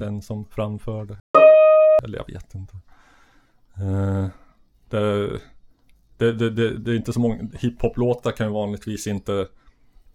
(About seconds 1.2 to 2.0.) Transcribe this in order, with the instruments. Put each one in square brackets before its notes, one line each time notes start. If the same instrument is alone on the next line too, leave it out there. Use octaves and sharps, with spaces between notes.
[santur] D#5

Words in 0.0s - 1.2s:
den som framförde.